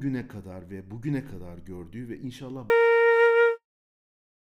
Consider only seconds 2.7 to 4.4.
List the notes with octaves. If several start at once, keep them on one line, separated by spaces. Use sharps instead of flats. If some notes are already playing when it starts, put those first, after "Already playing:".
Already playing: A#4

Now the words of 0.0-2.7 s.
güne kadar ve bugüne kadar gördüğü ve inşallah